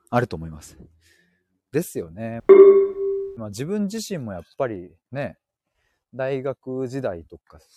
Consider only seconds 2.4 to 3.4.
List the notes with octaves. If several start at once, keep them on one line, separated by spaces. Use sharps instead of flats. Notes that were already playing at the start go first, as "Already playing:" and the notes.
G4